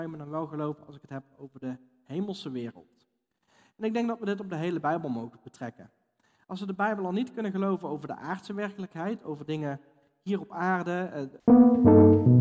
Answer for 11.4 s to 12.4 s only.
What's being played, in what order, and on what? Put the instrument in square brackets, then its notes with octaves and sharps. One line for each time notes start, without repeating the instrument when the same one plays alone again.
[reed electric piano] A#3 B3
G2 A#3 D#4 A4
B2